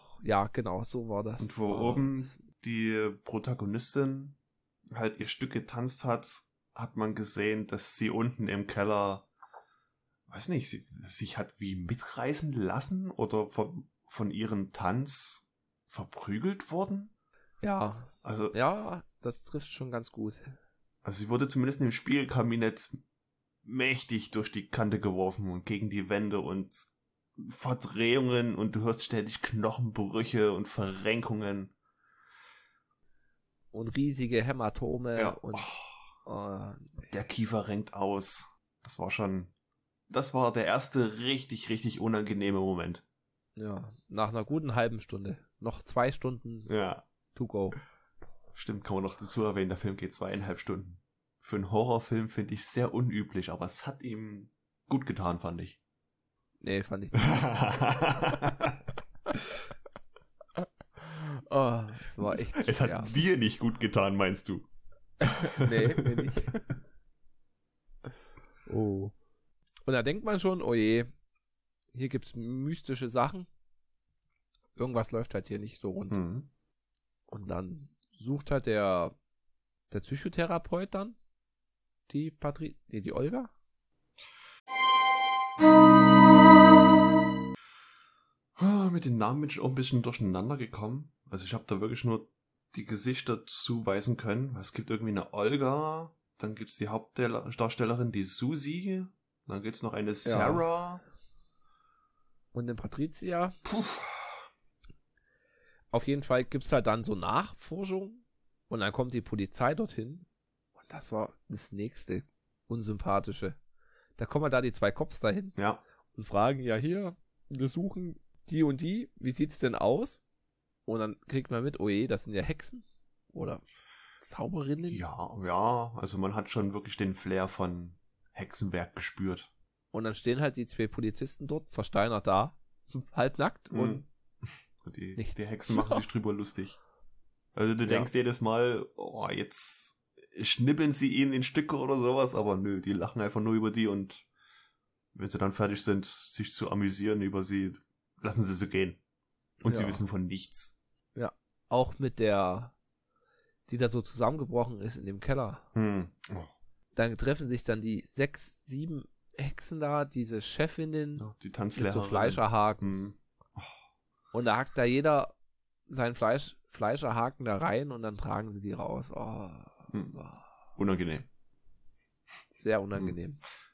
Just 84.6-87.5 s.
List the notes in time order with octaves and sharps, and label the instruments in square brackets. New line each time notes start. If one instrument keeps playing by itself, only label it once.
[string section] G5 C6
[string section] C2 B5 [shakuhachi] D#4